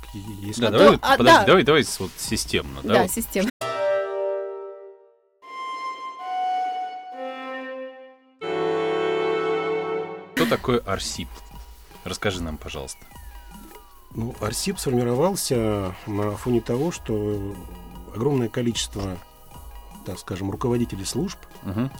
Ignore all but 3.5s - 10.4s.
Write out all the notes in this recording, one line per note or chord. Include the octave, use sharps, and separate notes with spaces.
G4 A#4 D5 E5
C6
F#5
C4
G2 E3 F#3 F#4 G4 A4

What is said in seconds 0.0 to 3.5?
Если... Да, давай, а, подожди, да. давай, давай вот системно. Да, да вот, системно.